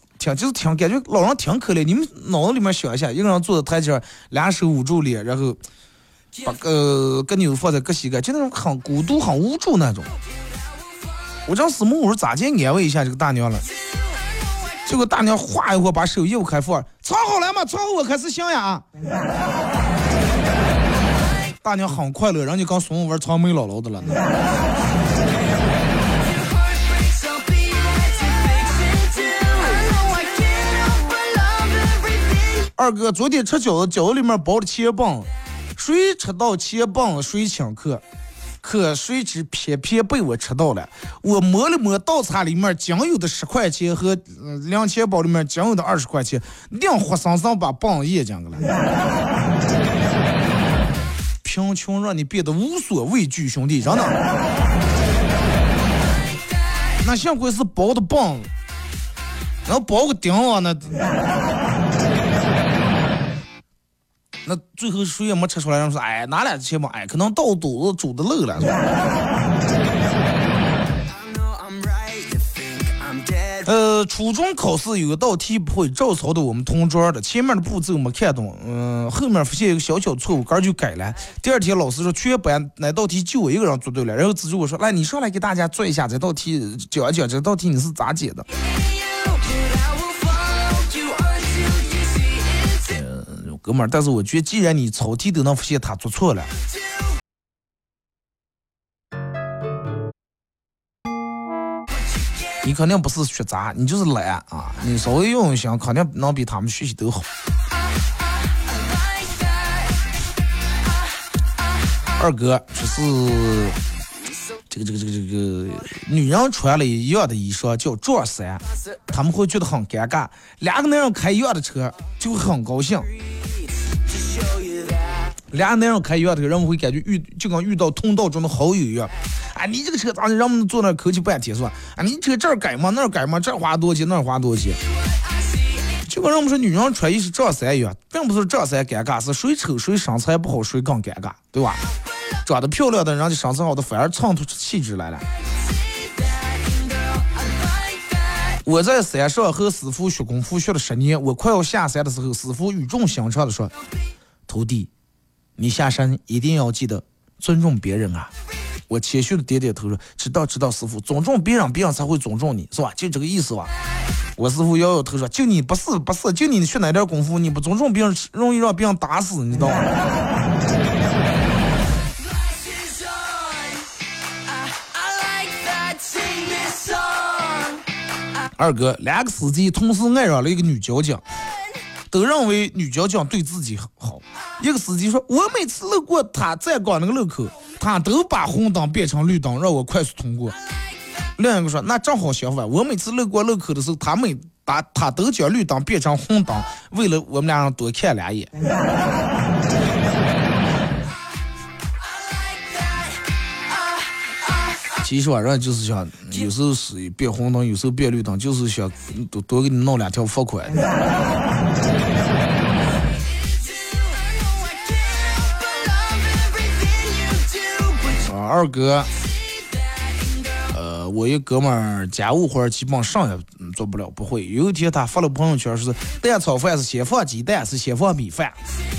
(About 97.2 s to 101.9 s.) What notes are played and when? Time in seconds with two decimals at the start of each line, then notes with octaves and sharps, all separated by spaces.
99.12 F#1 F6 A6
99.34 E5 D#6 E6 G#6
99.61 D3 F#4 A4 D#6
99.85 A2 D4 G#4
101.05 A#3 G#5 D6 C7
101.48 E4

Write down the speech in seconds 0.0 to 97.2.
听就是挺，感觉老人挺可怜。你们脑子里面想一下，一个人坐在台阶儿，两手捂住脸，然后把呃个妞放在个膝盖，就那种很孤独、很无助那种。我正思谋，我说咋介安慰一下这个大娘了？结果大娘哗一会把手又开放，藏好了吗？藏好我开始想呀。大娘很快乐，人家刚孙悟玩藏美姥姥的了。二哥昨天吃饺子，饺子里面包的茄棒。谁吃到茄棒谁请客，可谁知偏偏被我吃到了。我摸了摸倒茶里面仅有的十块钱和零钱包里面仅有的二十块钱，硬活生生把棒咽进去了。贫穷让你变得无所畏惧，兄弟，真的。那幸亏是包的棒，然后包个钉啊，那。那最后谁也没吃出来，人说，哎，哪来的钱嘛？哎，可能倒肚子煮的漏了。呃，初中考试有一道题不会，照抄的我们同桌的，前面的步骤没看懂，嗯、后面发现一个小小错误，杆儿就改了。第二天老师说全班哪道题就我一个人做对了，然后指着我说，来你上来给大家做一下这道题，讲一讲这道题你是咋解的？哥们儿，但是我觉得既然你抄题都能发现他做错了，